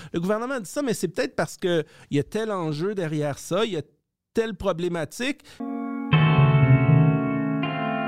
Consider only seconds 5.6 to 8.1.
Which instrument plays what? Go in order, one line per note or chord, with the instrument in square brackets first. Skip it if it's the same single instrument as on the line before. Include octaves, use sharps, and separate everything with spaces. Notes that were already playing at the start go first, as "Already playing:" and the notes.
Already playing: [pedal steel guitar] A#3 C#4
[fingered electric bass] D#3 [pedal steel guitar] A3 C#4 F#4 A4 C5
[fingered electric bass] C#3
C3
D#3
[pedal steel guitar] A3 C4 F4